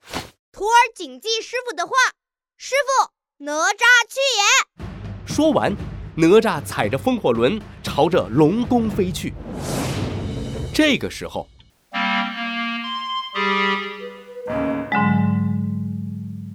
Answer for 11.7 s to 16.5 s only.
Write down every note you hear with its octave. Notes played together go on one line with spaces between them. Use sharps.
G3 A#3 C4
A#3
C6
G3 G4 G#4
B4
A1 D#2 C#3 D#5
G#2 D3 F#3 G#3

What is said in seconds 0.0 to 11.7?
徒儿谨记师傅的话。师傅，哪吒去也！说完，哪吒踩着风火轮朝着龙宫飞去。这个时候